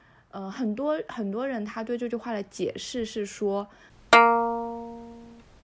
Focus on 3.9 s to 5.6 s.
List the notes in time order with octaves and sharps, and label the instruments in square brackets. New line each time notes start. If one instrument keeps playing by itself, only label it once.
[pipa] A#3